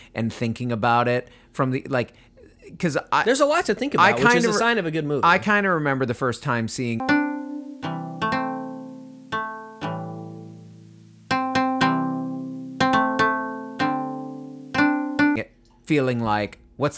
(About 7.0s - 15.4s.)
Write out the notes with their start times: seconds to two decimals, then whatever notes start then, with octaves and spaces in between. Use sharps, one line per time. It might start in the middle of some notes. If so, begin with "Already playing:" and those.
Already playing: C4
7.09 D4
7.83 C3 E3 G3
8.22 A3
8.32 C4
9.32 A3
9.81 A2 E3 G3
11.31 C4
11.55 C4
11.81 C3 E3 G3 C4
12.80 C4
12.93 A3
13.19 A3
13.79 D3 G3 C4
14.74 C4 D4
15.19 D4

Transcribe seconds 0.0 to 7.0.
and thinking about it from the like because I There's a lot to think about, which is kinda a sign of a good movie. I kind of remember the first time seeing